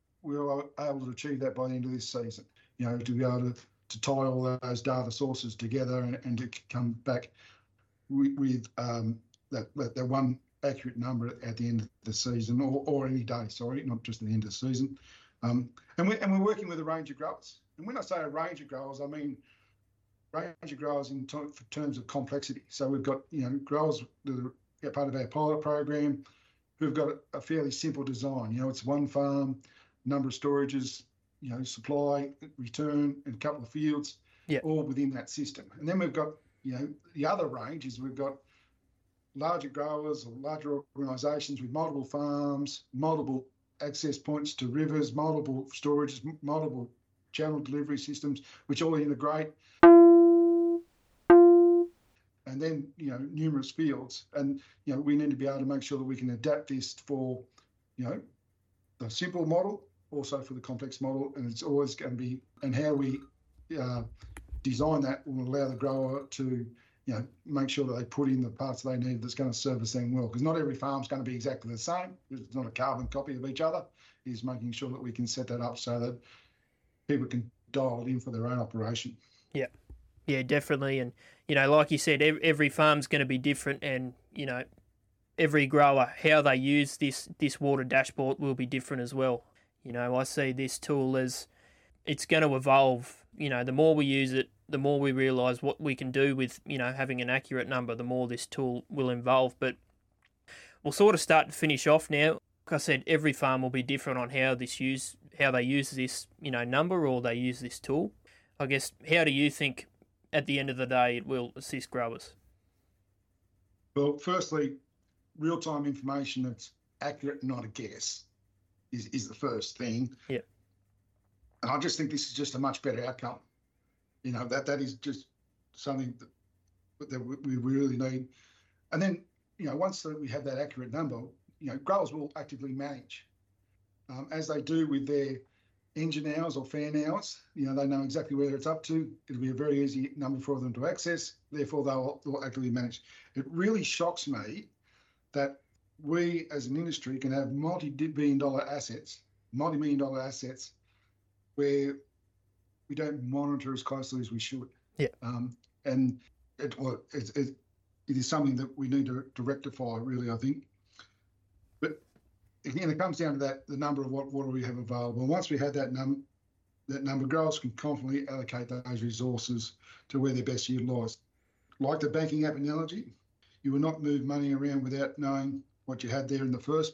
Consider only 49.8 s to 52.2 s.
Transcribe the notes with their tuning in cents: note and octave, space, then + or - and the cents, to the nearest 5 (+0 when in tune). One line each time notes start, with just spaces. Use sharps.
F4 -45
F4 -15